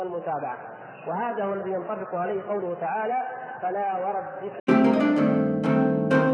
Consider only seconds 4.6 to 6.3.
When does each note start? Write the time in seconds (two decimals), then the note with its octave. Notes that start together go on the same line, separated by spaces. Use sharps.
4.68 G2 D#3 G3 A3 C4 G4
4.84 A#3 A#4
4.93 D#5
5.00 D4 D5
5.16 G2 D#3 A3 C4
5.64 G2 D#3 A3 C4
6.11 C3 D#3 A#3 C4 C5